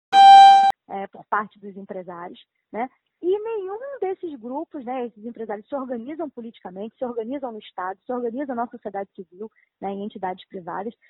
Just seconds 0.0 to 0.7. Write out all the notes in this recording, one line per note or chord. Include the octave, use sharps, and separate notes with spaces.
G5